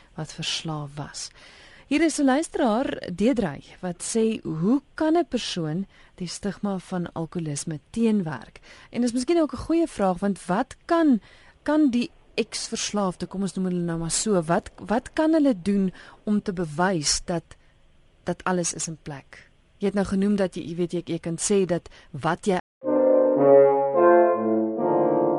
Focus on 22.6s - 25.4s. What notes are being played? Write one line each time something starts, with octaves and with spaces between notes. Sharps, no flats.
B2 D4 A#4 C5
C#3
A3 F4 C5
A2
A2 D3 D#3 F3 A#3